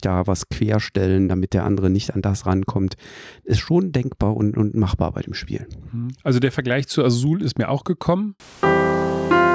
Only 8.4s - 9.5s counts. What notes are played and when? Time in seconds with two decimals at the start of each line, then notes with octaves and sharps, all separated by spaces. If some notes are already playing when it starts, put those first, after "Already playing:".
8.63 F2 E3 G3 G4
9.31 F4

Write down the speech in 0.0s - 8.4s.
da was querstellen, damit der andere nicht an das rankommt, ist schon denkbar und, und machbar bei dem Spiel. Mhm. Also der Vergleich zu Azul ist mir auch gekommen.